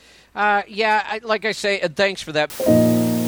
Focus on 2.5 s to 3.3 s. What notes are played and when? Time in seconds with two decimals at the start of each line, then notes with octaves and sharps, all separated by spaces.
2.60 C5
2.66 A#2 F3 A#3 D#4 D#5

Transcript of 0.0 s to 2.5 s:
Uh, yeah, I, like I say, and thanks for that.